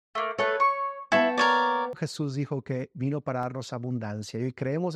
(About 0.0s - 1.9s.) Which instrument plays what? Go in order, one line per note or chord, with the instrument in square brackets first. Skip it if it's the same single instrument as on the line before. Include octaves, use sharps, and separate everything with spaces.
[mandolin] A3 A#3
[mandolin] A3 A4 B4 [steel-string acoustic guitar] C#5
[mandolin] C#6
[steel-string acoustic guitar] A#3 B3 G5 [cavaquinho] E4 [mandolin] A5 C#6
[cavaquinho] A#4 C#5 D5